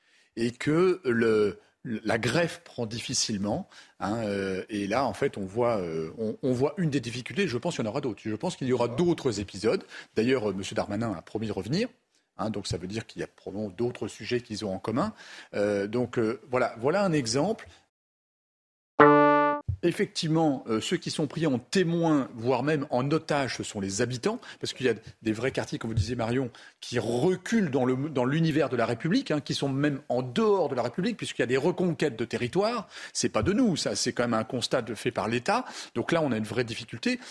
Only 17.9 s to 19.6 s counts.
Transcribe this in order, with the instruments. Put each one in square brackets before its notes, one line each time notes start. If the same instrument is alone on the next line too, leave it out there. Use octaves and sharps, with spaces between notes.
[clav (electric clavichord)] D3 [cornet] D4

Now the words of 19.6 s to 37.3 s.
effectivement, euh, ceux qui sont pris en témoin, voire même en otage, ce sont les habitants, parce qu'il y a des vrais quartiers, comme vous disiez Marion, qui reculent dans l'univers de la République, hein, qui sont même en dehors de la République, puisqu'il y a des reconquêtes de territoire. C'est pas de nous, ça, c'est quand même un constat fait par l'État. Donc là, on a une vraie difficulté.